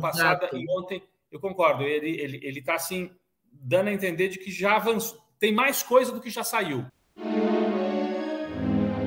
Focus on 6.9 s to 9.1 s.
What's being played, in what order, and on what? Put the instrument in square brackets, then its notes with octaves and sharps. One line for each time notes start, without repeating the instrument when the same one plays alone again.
[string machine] G#3 A3 D#4 F4 F#4
D4 F#4 C#5
D#4 G#6
E2 G#2 C4